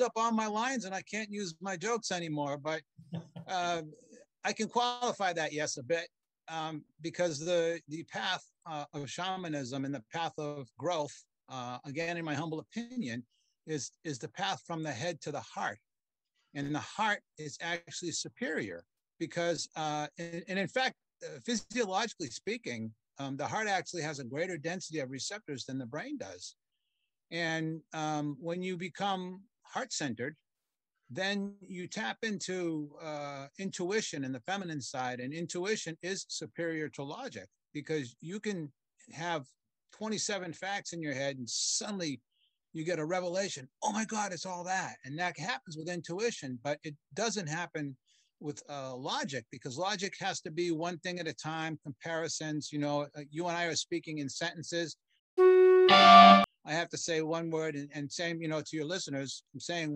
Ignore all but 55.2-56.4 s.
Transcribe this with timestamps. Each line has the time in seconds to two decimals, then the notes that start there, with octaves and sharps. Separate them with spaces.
55.38 F#4
55.90 G3 D5 F5 F#5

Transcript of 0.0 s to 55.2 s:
up all my lines, and I can't use my jokes anymore. But uh, I can qualify that yes a bit um, because the the path uh, of shamanism and the path of growth, uh, again, in my humble opinion, is is the path from the head to the heart. And the heart is actually superior because uh, and, and in fact uh, physiologically speaking um, the heart actually has a greater density of receptors than the brain does. And um, when you become heart centered then you tap into uh, intuition and the feminine side and intuition is superior to logic because you can have 27 facts in your head and suddenly you get a revelation oh my god it's all that. And that happens with intuition but it doesn't happen with uh, logic because logic has to be one thing at a time comparisons you know uh, you and i are speaking in sentences.